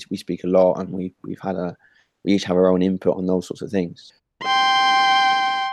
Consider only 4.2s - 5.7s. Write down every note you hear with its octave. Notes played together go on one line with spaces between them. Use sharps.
G5 C6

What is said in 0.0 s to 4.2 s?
we speak a lot, and we we've had a we each have our own input on those sorts of things.